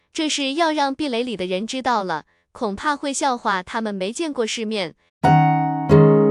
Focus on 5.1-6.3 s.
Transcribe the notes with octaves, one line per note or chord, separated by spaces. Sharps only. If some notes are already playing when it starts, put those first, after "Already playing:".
D#3 G#3 C#4 F#5 A#5
D#3 G#3 C#4